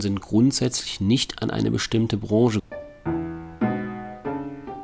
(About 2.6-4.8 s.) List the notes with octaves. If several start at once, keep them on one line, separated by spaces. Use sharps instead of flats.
D5
E2 E4
G#2 B2
C#3 D4 A4
G4